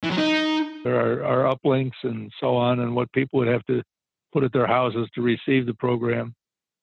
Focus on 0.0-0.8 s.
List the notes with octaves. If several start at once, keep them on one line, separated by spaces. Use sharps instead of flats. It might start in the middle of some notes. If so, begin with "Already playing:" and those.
E3
F#3
D#4